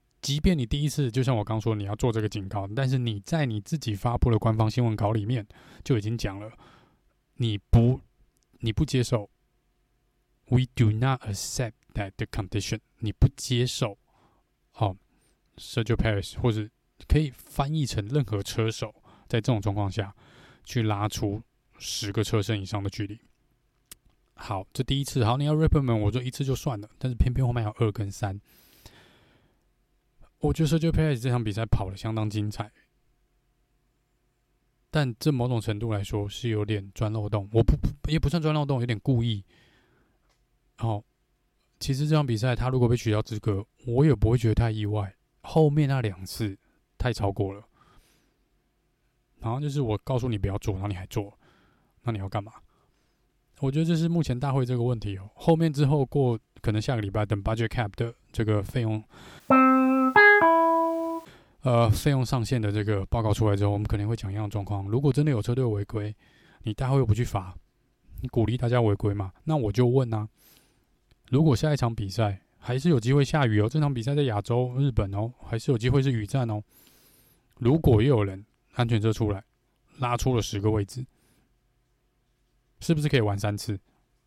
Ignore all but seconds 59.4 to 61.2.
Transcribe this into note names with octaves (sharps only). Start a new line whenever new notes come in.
C4
G#4
E4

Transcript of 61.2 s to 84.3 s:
呃，费用上限的这个报告出来之后，我们可能会讲一样状况。如果真的有车队违规，你大会又不去罚，你鼓励大家违规嘛？那我就问啊，如果下一场比赛还是有机会下雨哦，这场比赛在亚洲日本哦，还是有机会是雨战哦。如果又有人安全车出来拉出了十个位置，是不是可以玩三次？